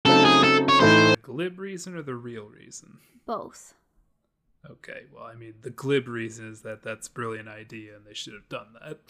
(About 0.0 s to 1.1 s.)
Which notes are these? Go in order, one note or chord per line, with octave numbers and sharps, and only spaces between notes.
C#3 F#3 A3 C4 D#4 A4
G#4
A4
C#5
A2 E3 A3 D#4 C5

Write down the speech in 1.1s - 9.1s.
glib reason or the real reason? Both. Okay. Well, I mean, the glib reason is that that's a brilliant idea and they should have done that.